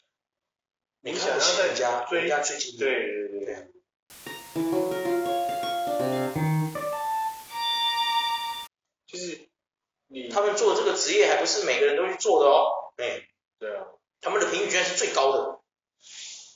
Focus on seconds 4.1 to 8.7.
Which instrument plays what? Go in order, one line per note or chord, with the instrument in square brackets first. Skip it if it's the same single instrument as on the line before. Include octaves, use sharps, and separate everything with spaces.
[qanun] A#5
E3
F#3
A#4
F4
C#5
F5
C#6
D4
C3
F5
[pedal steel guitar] D#3
D5
A5
[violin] A#5 D6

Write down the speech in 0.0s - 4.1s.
你看人家，人家最近对对对对，